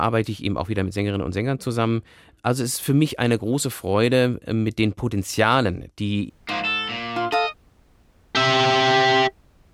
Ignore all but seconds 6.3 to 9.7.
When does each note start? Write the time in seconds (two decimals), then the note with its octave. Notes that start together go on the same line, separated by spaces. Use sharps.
6.49 G#2 F3 A#3
6.65 A4
6.89 A#2
7.16 F4
7.32 A4 D#5 F5
8.36 G4 E5